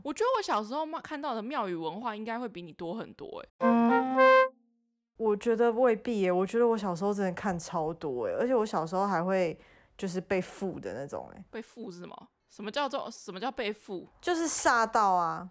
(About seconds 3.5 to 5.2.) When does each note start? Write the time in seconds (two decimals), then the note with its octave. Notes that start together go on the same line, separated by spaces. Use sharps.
3.61 A#3 C5
3.89 C4 A#4
4.17 C5